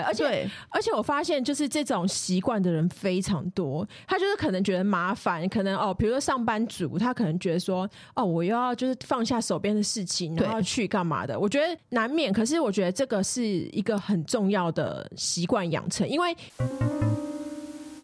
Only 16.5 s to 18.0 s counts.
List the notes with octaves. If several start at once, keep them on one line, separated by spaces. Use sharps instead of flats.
B2 C4
C#4
A#2 D4
D#4
A2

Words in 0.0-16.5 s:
而且，而且我发现，就是这种习惯的人非常多。他就是可能觉得麻烦，可能哦，比如说上班族，他可能觉得说，哦，我又要就是放下手边的事情，然后要去干嘛的？我觉得难免。可是，我觉得这个是一个很重要的习惯养成，因为